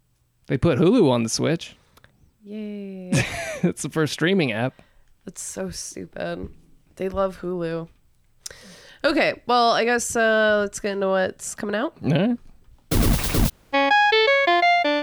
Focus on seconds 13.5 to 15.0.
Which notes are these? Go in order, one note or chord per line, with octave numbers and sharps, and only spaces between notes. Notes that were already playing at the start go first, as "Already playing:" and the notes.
C#4
G#5
A4
C#5
F4
F5
D4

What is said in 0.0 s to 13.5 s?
They put Hulu on the Switch. Yay. it's the first streaming app. That's so stupid. They love Hulu. Okay, well, I guess uh, let's get into what's coming out. All right.